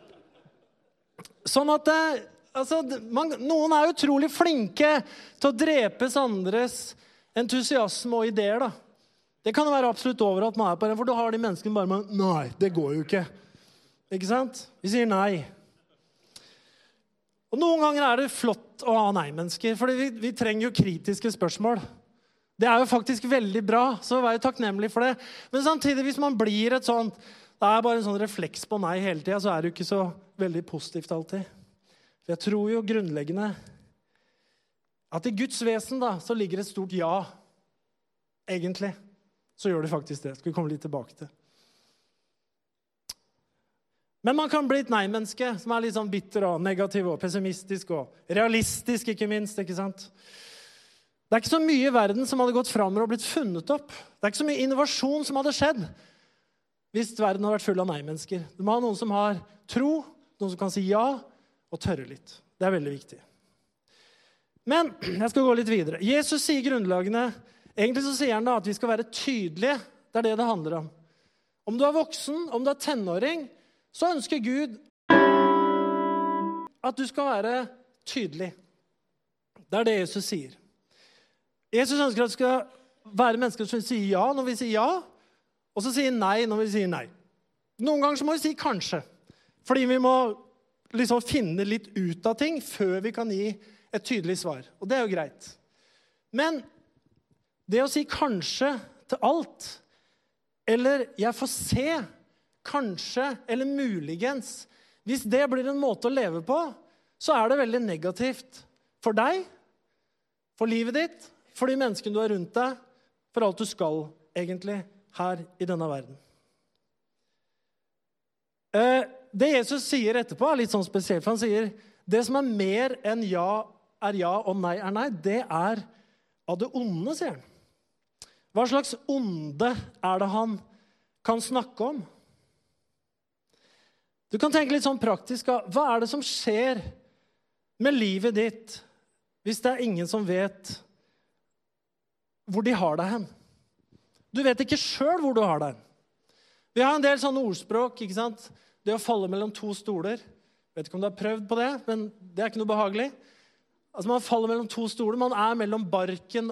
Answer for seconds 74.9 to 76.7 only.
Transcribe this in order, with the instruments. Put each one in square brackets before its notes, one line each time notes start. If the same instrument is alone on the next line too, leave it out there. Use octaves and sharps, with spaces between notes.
[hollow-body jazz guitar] G3 C#4 D4 E4